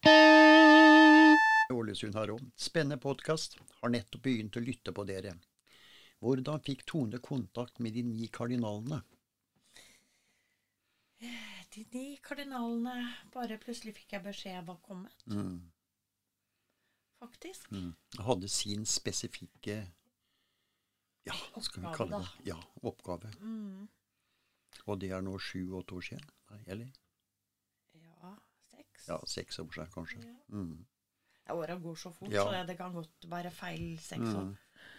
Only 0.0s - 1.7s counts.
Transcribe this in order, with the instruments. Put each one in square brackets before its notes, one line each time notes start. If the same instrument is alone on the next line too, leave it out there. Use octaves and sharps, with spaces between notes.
[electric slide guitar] D#4 [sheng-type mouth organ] A5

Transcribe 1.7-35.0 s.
Ålesund her òg. Spennende podkast. Har nettopp begynt å lytte på dere. Hvordan fikk Tone kontakt med de ni kardinalene? De ni kardinalene Bare plutselig fikk jeg beskjed var kommet, Mm, faktisk. mm. Hadde sin spesifikke Ja, skal vi Oppgave, kalle det Ja, oppgave. Mm. Og det er nå sju-åtte år siden? Nei, eller? Ja, seks. Ja, seks år siden, kanskje. Ja. Mm. Ja, Åra går så fort, Ja. så det kan godt være feil seks år. Mm.